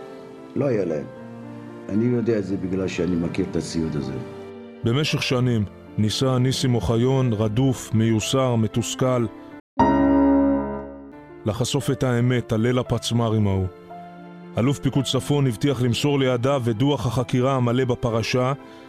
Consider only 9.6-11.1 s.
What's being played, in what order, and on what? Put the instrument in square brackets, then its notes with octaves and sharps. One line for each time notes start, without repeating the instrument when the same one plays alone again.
[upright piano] C#2 E4 A#5 [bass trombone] C#4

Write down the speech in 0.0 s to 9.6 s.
לא היה להם. אני יודע את זה בגלל שאני מכיר את הציוד הזה. במשך שנים, ניסה ניסים אוחיון, רדוף, מיוסר, מתוסכל,